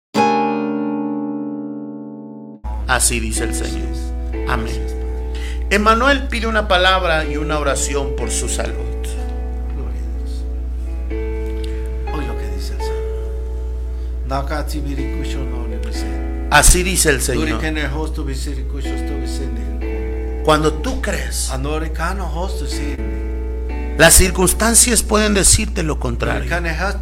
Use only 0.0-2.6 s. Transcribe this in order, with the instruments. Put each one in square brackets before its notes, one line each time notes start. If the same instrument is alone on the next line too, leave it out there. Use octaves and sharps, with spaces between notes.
[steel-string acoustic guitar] C#3 A3 D4 G4 A#4 G#5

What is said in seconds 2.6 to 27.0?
Así dice el Señor. Amén. Emanuel pide una palabra y una oración por su salud. Así dice el Señor. Cuando tú crees, las circunstancias pueden decirte lo contrario.